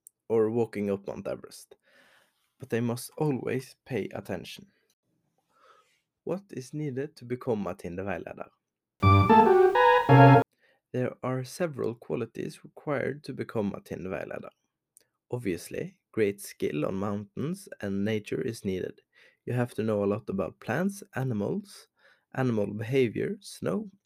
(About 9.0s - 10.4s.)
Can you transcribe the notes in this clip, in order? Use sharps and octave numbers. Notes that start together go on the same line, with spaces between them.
G2 D6
A3 A#3 G#4 A4 A5
F#4 G4
B4 G#5 A#5
C3 C#4 A4 A#4 F5 G#5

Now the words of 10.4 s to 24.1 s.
There are several qualities required to become a Tinderveileder. Obviously, great skill on mountains and nature is needed. You have to know a lot about plants, animals, animal behavior, snow,